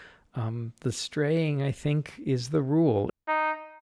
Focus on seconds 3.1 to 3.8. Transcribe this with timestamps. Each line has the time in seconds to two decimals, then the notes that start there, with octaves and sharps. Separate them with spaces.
3.28 D#4